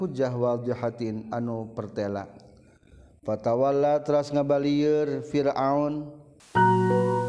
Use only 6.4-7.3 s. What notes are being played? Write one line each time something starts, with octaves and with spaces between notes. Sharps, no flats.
A#2 F#3 F#4 A#5 F#6
B4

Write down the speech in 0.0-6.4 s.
hujah wal jahatin anu pertela. Fatawala teras ngabalieur Firaun.